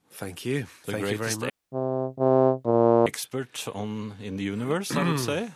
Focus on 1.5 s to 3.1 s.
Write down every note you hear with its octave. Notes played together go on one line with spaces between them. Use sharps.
C3
C3
A#2